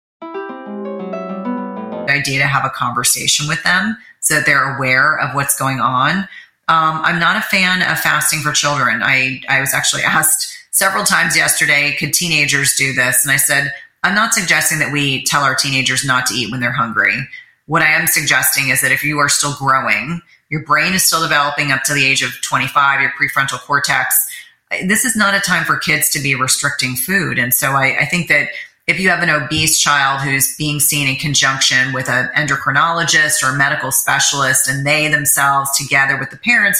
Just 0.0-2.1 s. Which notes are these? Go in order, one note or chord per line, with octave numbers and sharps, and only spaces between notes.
E4
G4
C4
G#3
C#5
F#3
E5
G3
B3
G3
A2
F2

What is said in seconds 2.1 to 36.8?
idea to have a conversation with them so that they're aware of what's going on. Um, I'm not a fan of fasting for children. I, I was actually asked several times yesterday, could teenagers do this? And I said, I'm not suggesting that we tell our teenagers not to eat when they're hungry. What I am suggesting is that if you are still growing, your brain is still developing up to the age of 25, your prefrontal cortex, this is not a time for kids to be restricting food. And so I, I think that if you have an obese child who's being seen in conjunction with an endocrinologist or a medical specialist, and they themselves, together with the parents,